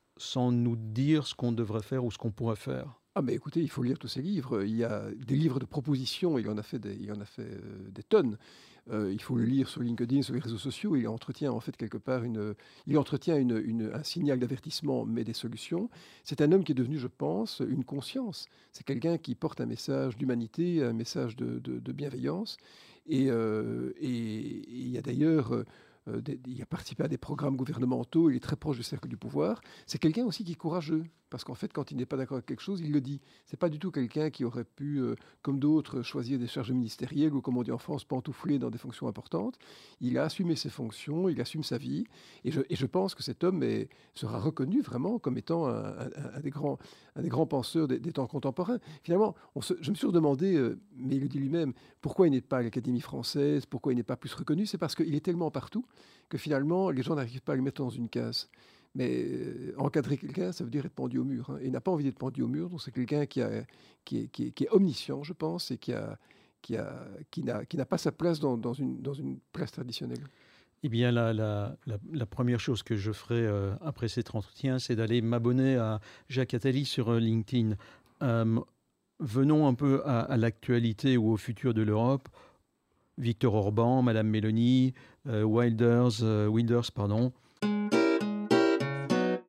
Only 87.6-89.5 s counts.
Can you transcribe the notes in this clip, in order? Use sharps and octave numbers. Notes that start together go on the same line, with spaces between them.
G#3
C#4 E4 G4 A#4
G#3
C#4 E4 G4 A#4
C#3
F#3 B3 D#4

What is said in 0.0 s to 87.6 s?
sans nous dire ce qu'on devrait faire ou ce qu'on pourrait faire ah mais écoutez, il faut lire tous ces livres. Il y a des livres de propositions, il en a fait des, il en a fait, euh, des tonnes. Euh, il faut le lire sur LinkedIn, sur les réseaux sociaux. Il entretient en fait quelque part une, il entretient un signal d'avertissement, mais des solutions. C'est un homme qui est devenu, je pense, une conscience. C'est quelqu'un qui porte un message d'humanité, un message de, bienveillance. Et, euh, et, il y a d'ailleurs euh, il a participé à des programmes gouvernementaux, il est très proche du cercle du pouvoir. C'est quelqu'un aussi qui est courageux, parce qu'en fait, quand il n'est pas d'accord avec quelque chose, il le dit. C'est pas du tout quelqu'un qui aurait pu, euh, comme d'autres, choisir des charges ministérielles ou, comme on dit en France, pantoufler dans des fonctions importantes. Il a assumé ses fonctions, il assume sa vie, et je, pense que cet homme sera reconnu vraiment comme étant un, des, grands, penseurs des, temps contemporains. Finalement, je me suis demandé, euh, mais il le dit lui-même, pourquoi il n'est pas à l'Académie française, pourquoi il n'est pas plus reconnu, c'est parce qu'il est tellement partout que finalement, les gens n'arrivent pas à le mettre dans une case. Mais euh, encadrer quelqu'un, ça veut dire être pendu au mur. Hein. Il n'a pas envie d'être pendu au mur, donc c'est quelqu'un qui, est, omniscient, je pense, et qui n'a pas sa place dans, une, dans place traditionnelle. Eh bien, la, première chose que je ferai euh, après cet entretien, c'est d'aller m'abonner à Jacques Attali sur euh, LinkedIn. venons un peu à, à l'actualité ou au futur de l'Europe. Victor Orban, Madame Mélanie, Wilders, Wilders, pardon,